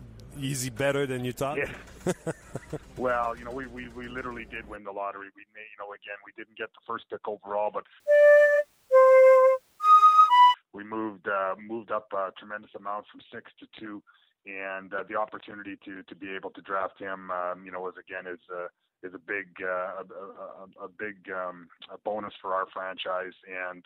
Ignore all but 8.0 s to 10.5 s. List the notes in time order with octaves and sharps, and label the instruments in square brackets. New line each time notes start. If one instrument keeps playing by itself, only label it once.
[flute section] D5
C5
D#6
B5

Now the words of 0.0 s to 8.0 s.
Easy better than you thought? Yeah. well, you know, we, we, we literally did win the lottery. We, you know, again, we didn't get the first pick overall, but